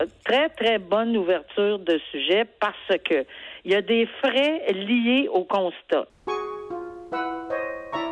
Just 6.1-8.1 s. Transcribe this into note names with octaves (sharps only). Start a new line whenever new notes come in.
F#4 G#4 G#5 C#6
F4
E4 B4 F#5 E6
C5 C#5 D#5
E4 D5 E5 A#5 C#6